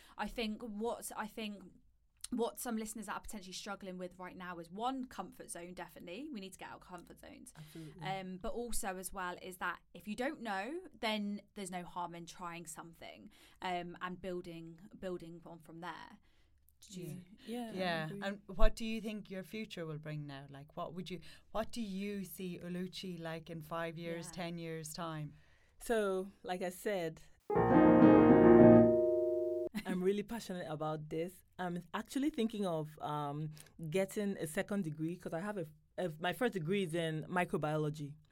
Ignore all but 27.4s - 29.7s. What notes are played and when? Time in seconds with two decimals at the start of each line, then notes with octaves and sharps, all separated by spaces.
27.50 G#4
27.55 A#1 A#4
27.70 A#2 F3 A#3 D#4 C5
27.85 A#1 A#4
27.99 A#2 F3 A#3 D#4 A#4
28.07 G#4
28.14 A#1 A#4
28.29 A#2 F3 A#3 D#4 F#4
28.43 A#1 F4
28.58 A#2 F3 A#3 D#4 D#5